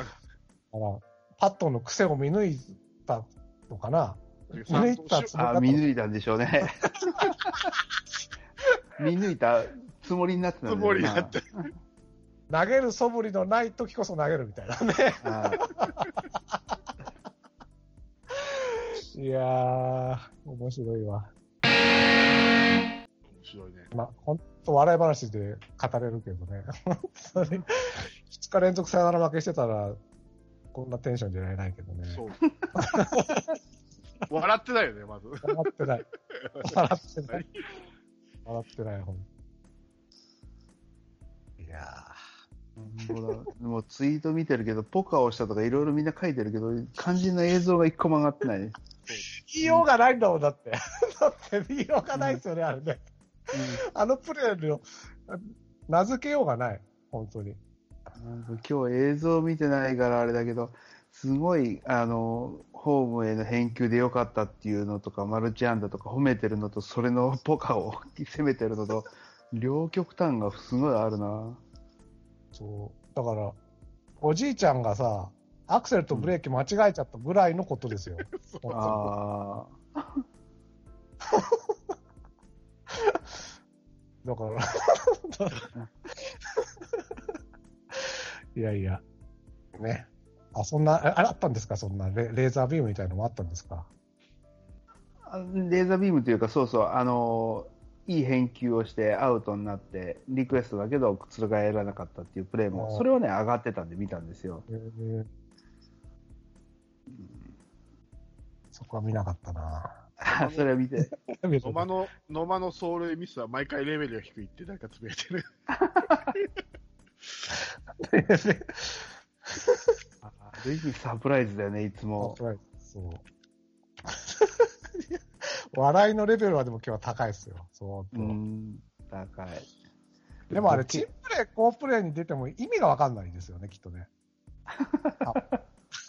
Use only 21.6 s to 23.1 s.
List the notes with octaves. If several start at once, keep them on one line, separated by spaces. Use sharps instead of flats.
A#3 C#4